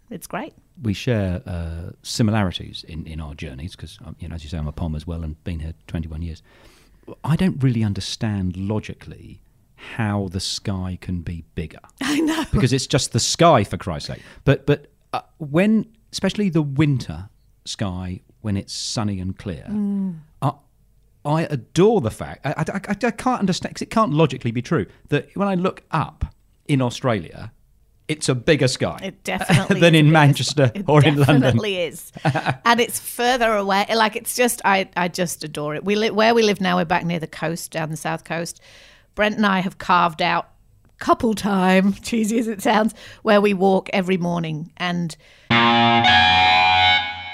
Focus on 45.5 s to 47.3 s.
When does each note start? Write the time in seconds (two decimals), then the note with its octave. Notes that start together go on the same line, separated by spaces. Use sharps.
45.51 A#2
46.04 F#5 G#5